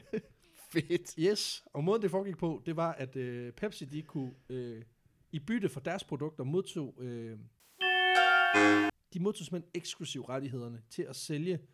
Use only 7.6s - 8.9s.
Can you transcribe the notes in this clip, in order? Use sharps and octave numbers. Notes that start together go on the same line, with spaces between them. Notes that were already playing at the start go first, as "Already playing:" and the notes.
F#4 A6 E7 G7
F5 G5
G#2 D#7